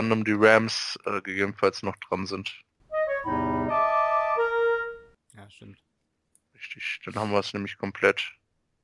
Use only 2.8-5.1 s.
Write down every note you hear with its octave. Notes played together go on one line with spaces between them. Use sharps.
D#5
C#5
E2 A2 C3 G3 D#4 B5
D#5 E5 A5 D6
A#4